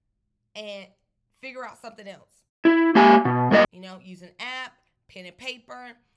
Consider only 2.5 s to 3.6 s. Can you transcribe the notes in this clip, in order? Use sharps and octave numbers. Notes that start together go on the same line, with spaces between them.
E4
A#3 G4 G#5
B2
G2 A#3 F#4 D#5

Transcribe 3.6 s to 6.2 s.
You know, use an app, pen and paper,